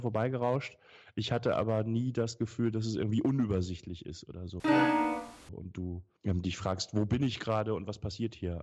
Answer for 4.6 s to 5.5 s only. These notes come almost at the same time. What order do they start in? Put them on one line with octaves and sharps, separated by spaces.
D#4 D4 B3 B4 A#3